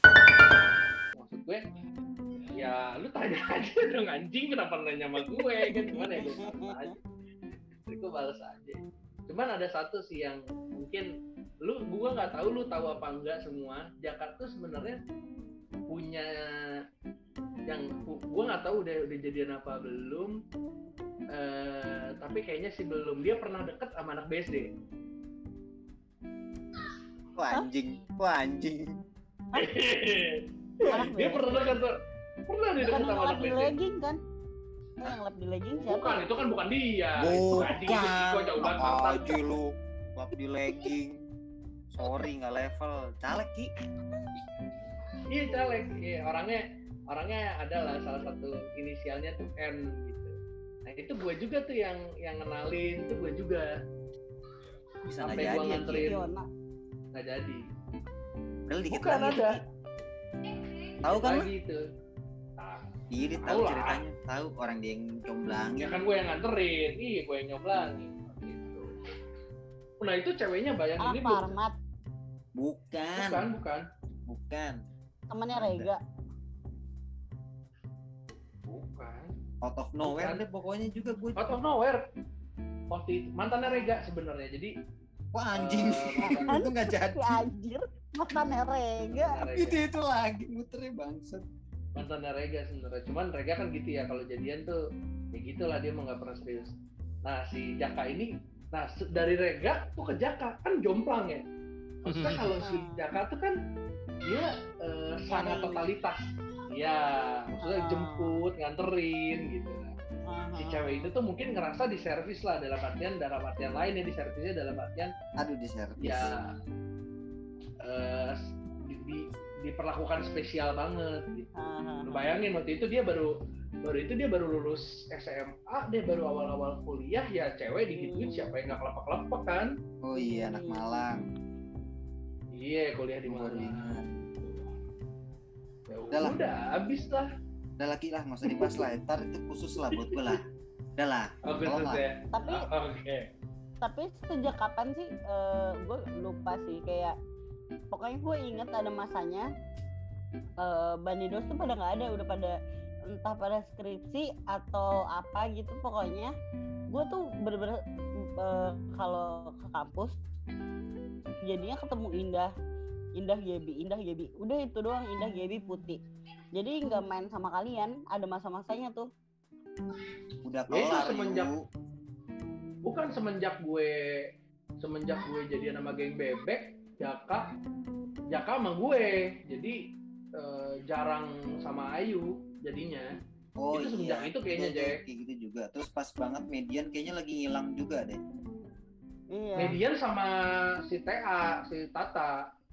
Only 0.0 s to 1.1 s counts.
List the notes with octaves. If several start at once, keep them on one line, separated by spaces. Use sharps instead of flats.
F#6
A6
D7
F6
G6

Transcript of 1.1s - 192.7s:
Maksud gue ya lu tanya aja dong anjing kenapa nanya sama gue kan gimana ya gue balas aja. Jadi gue balas aja. Cuman ada satu sih yang mungkin lu gua nggak tahu lu tahu apa enggak semua Jakarta tuh sebenarnya punya yang gu- gua nggak tahu udah udah jadian apa belum eh tapi kayaknya sih belum dia pernah deket sama anak BSD Wah anjing, wah anjing. Dia pernah deket tuh pernah dia Bukan deket sama anak BSD legging kan? Eh, yang lap di legging siapa? bukan itu kan bukan dia itu anjing itu Iko jauh banget Apa mantan. aja lu? Lap di legging. Sorry nggak level. Caleg Ki. Iya caleg iya orangnya orangnya adalah salah satu inisialnya tuh N gitu nah itu gue juga tuh yang yang kenalin itu gue juga Bisa nggak Sampai jadi gua ya nganterin. Fiona. nggak jadi Padahal dikit Bukan lagi. ada. Tahu kan? lagi itu Iya dia Tahu ceritanya. Tahu orang dia yang comblangin. ya kan gue yang nganterin iya gue yang nyoblangin gitu nah itu ceweknya bayangin Anak ini Parmat, Bukan. bukan bukan Bukan. Temennya Ada. Rega. bukan Out of nowhere Bukan. deh pokoknya juga gue. out of nowhere waktu itu mantannya Rega sebenarnya jadi Wah anjing. Eh, itu nggak jadi. Si anjir, mantannya Rega. Itu itu lagi muternya bangsat. mantannya Rega sebenarnya cuman Rega kan gitu ya kalau jadian tuh ya gitulah dia mau nggak pernah serius nah si Jaka ini nah dari Rega tuh ke Jaka kan jomplang ya maksudnya kalau si Jaka tuh kan dia eh, sangat totalitas ya maksudnya Ah. jemput nganterin gitu Ah, si cewek itu tuh mungkin ngerasa diservis lah dalam artian dalam artian lain ya diservisnya dalam artian Aduh di servis. ya eh, di- di- diperlakukan spesial banget gitu. ah, ah, Lu bayangin waktu itu dia baru baru itu dia baru lulus SMA dia baru awal-awal kuliah ya cewek digituin siapa yang nggak kelepak-kelepak kan Oh iya anak Malang. iya kuliah di ingat. Ya Udah lah. udah habis lah Udah lagi lah nggak usah dibahas lah. Ntar itu khusus lah buat gue lah. Udah lah. Lah. ya Tapi Ah, oke tapi sejak kapan sih gue lupa sih kayak pokoknya gue inget ada masanya eh Banidos tuh pada nggak ada udah pada entah pada skripsi atau apa gitu pokoknya gue tuh bener-bener eh, kalau ke kampus jadinya ketemu Indah Indah Gebi Indah Gebi udah itu doang Indah Gebi Putih jadi nggak main sama kalian ada masa-masanya tuh Udah Ya, itu kelar semenjak- bukan semenjak gue semenjak gue jadian sama geng bebek Jaka Jaka sama gue jadi eh, jarang sama Ayu jadinya Oh itu semenjak iya. itu kayaknya, Betul, Jack. Kayak gitu juga. Terus pas banget Median kayaknya lagi ngilang juga deh. iya Median sama si TA si Tata